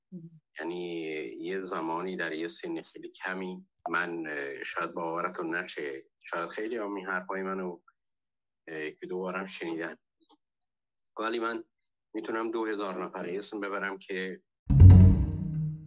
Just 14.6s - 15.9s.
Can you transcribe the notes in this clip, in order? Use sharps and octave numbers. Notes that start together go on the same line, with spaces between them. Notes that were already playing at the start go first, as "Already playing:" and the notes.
C#3
F#2
F#2
D#3